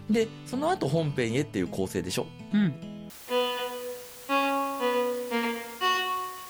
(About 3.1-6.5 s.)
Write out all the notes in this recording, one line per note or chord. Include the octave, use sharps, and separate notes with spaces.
B3
C#4
B3
A#3
F#4